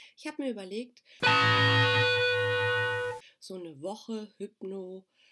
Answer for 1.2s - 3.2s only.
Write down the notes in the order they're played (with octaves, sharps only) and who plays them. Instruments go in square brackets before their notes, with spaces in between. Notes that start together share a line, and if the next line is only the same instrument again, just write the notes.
[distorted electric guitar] B4 A5